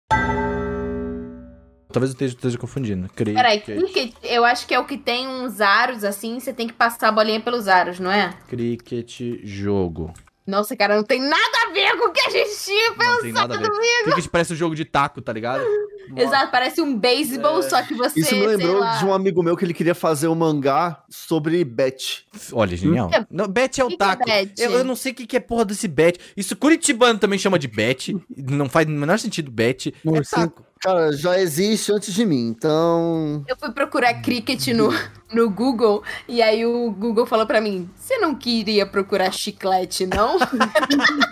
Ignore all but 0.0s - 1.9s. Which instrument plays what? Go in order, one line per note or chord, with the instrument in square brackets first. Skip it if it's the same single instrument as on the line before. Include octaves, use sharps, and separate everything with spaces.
[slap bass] B1 C3 B3 [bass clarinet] E2 [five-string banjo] A5 [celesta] E6 G6 B6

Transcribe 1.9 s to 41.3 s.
Talvez eu esteja, esteja confundindo. Cricket. Peraí, cricket, eu acho que é o que tem uns aros assim, você tem que passar a bolinha pelos aros, não é? Cricket jogo. Nossa, cara, não tem nada a ver com o que a gente tinha Não tem nada a ver. Cricket parece um jogo de taco, tá ligado? Exato, parece um beisebol, só que você, Isso me sei lembrou lá... de um amigo meu que ele queria fazer um mangá sobre bet. Olha, genial. Que- Não, bet é o que que é taco. bet? eu, eu não sei o que, que é porra desse bet. Isso Curitibano também chama de bet. Não faz o menor sentido bet. É taco. Cara, já existe antes de mim, então. Eu fui procurar cricket no, no Google e aí o Google falou pra mim: Você não queria procurar chiclete, não?